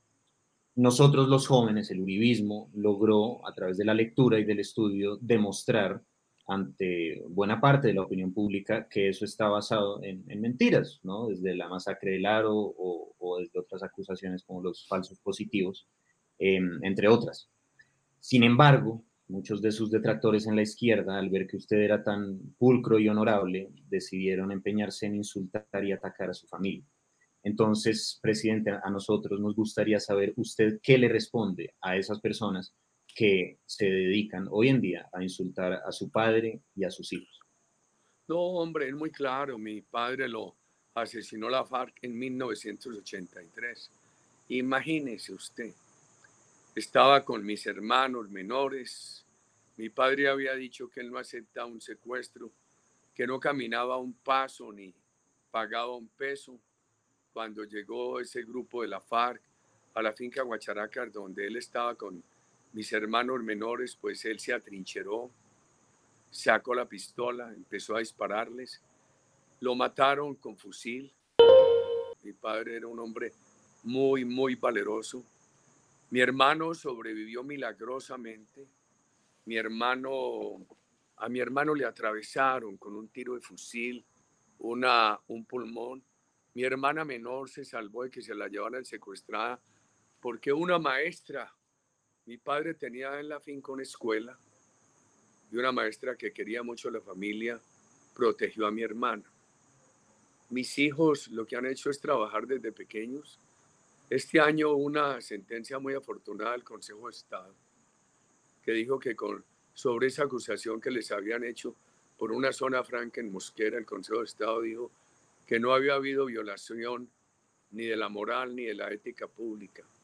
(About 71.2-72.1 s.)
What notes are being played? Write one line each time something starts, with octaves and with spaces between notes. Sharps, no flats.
A#4
C5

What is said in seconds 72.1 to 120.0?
Mi padre era un hombre muy, muy valeroso. Mi hermano sobrevivió milagrosamente. Mi hermano, a mi hermano le atravesaron con un tiro de fusil una, un pulmón. Mi hermana menor se salvó de que se la llevaran secuestrada porque una maestra, mi padre tenía en la finca una escuela y una maestra que quería mucho a la familia protegió a mi hermana. Mis hijos lo que han hecho es trabajar desde pequeños este año una sentencia muy afortunada del Consejo de Estado que dijo que con, sobre esa acusación que les habían hecho por una zona franca en Mosquera, el Consejo de Estado dijo que no había habido violación ni de la moral ni de la ética pública,